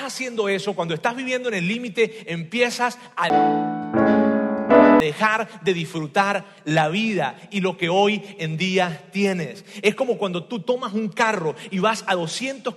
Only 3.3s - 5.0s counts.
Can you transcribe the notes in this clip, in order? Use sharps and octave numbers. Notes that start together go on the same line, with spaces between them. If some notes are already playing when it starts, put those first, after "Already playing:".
Already playing: E3 A3 D4 F#5
A2 G#3 C#4
G#3 B3 D4 E5